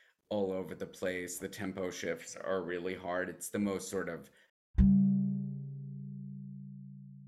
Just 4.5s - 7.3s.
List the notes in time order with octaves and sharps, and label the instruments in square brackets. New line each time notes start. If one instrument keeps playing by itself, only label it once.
[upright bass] C#3 G3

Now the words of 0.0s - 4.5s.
all over the place. The tempo shifts are really hard. It's the most sort of